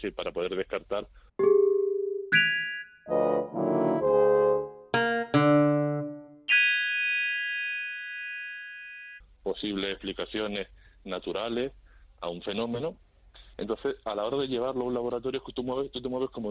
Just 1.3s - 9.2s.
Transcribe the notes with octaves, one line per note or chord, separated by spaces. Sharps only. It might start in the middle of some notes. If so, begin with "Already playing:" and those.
G4 G#4
F#6 G#6 B6 D7 D#7 F7
D2 F3 B4 C#5 D#5
A#2 D3 D#3 F#3 A#3 E4
D2 G#4 C5
A#3
D3
F#6 G#6 B6 D#7 F7 G7